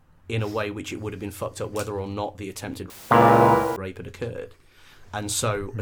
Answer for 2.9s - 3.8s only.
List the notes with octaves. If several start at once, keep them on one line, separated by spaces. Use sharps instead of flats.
C#2 A#2 E4 A#4 B4